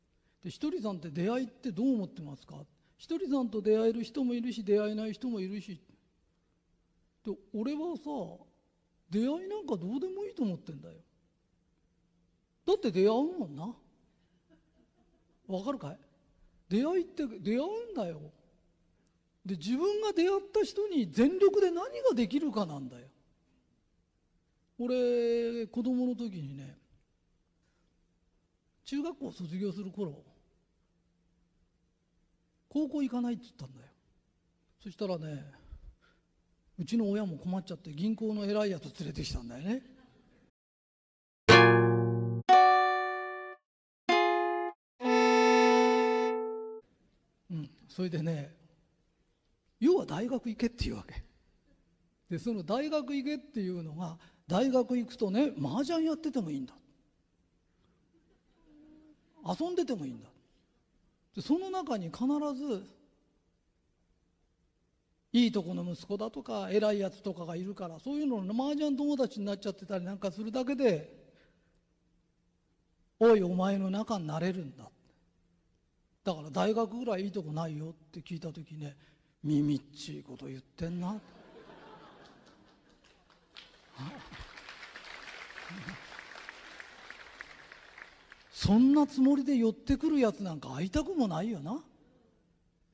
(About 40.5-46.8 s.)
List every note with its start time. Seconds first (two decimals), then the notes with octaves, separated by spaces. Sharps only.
41.49 A#2 F#3 F4 D5 G#5
42.49 F#4 D5
44.09 F4 G#4
45.02 B3 A4